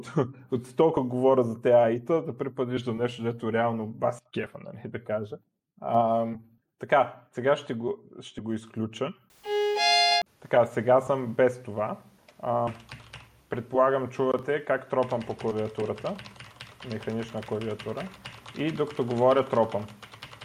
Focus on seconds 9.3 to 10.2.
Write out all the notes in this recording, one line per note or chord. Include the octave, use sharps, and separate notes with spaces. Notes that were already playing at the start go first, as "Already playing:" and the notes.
G#4
F5 G#5